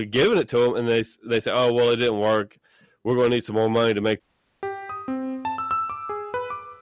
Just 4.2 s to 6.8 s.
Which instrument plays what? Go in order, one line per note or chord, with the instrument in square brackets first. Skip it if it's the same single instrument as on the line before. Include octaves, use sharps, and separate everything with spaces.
[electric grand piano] G4
D#6
C4
A5
E6
E6
D6
G#4
B4
D6